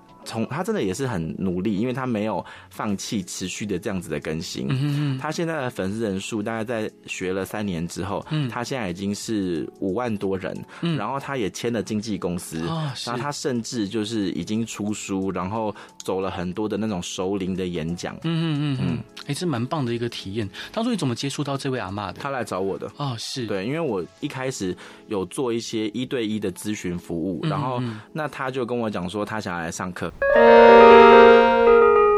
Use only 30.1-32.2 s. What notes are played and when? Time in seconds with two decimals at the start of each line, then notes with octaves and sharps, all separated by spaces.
30.22 C#5
30.30 D5
30.36 A#3 C#5 D#5
30.47 C5 D5
30.58 B4 C#5
30.69 G4
30.80 G#4
30.90 G4 A4
31.01 G#4 A#4
31.12 A#4 C5
31.67 G#4 A#4
31.82 G#4
31.96 G#4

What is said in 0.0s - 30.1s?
从他真的也是很努力，因为他没有放弃持续的这样子的更新。嗯，他现在的粉丝人数大概在学了三年之后，嗯，他现在已经是五万多人。嗯，然后他也签了经纪公司，哦，然后他甚至就是已经出书，然后走了很多的那种熟龄的演讲。嗯嗯嗯嗯，哎，是蛮棒的一个体验。当初你怎么接触到这位阿妈的？他来找我的。哦，是对，因为我一开始有做一些一对一的咨询服务，然后那他就跟我讲说他想要来上课。